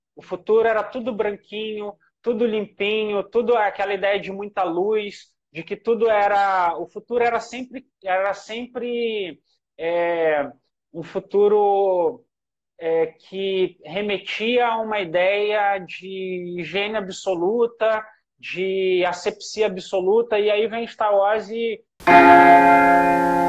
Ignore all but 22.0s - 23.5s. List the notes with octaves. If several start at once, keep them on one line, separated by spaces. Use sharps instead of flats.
C#3 F3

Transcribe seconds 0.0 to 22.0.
O futuro era tudo branquinho, tudo limpinho, tudo aquela ideia de muita luz, de que tudo era. O futuro era sempre, era sempre é, um futuro é, que remetia a uma ideia de higiene absoluta, de asepsia absoluta, e aí vem Star Wars e